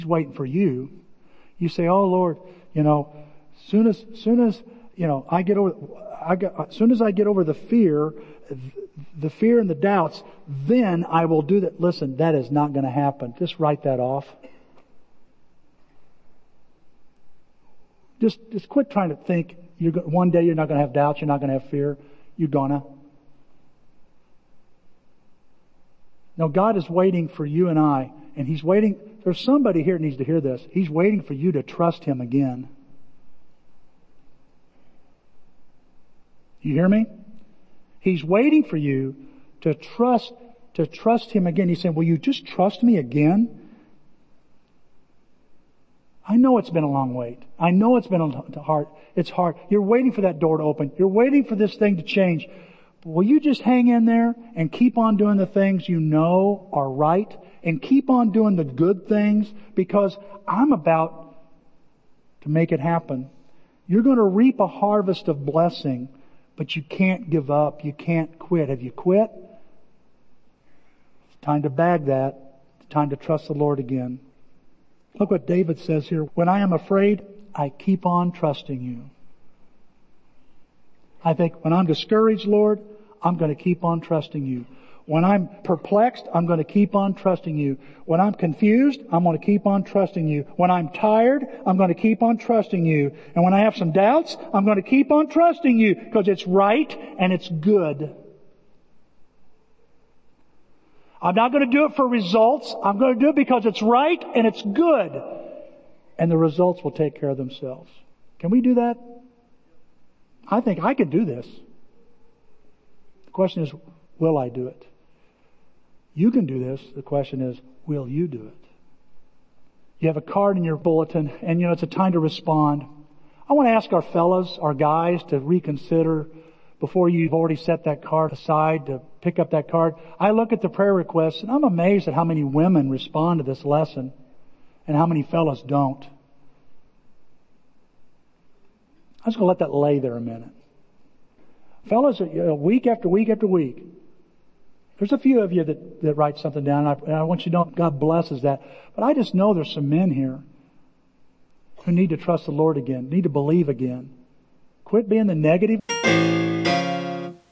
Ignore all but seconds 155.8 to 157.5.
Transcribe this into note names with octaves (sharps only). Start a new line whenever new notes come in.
A#4
A1 A2 E3 C5
C#3 F3 B4